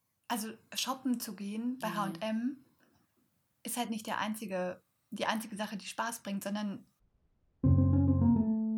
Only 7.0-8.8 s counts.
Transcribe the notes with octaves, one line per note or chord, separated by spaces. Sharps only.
F#2 C#3 C4
C4
C#4
C4
A#3
A3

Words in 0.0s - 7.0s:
also shoppen zu gehen bei H&M ist halt nicht der einzige, die einzige Sache, die Spaß bringt, sondern